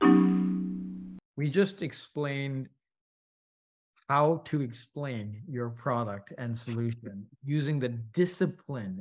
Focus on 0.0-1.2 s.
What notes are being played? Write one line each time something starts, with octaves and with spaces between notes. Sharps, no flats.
F#3 B3 C#4 D#4 G4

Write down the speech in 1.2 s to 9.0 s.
we just explained how to explain your product and solution using the discipline.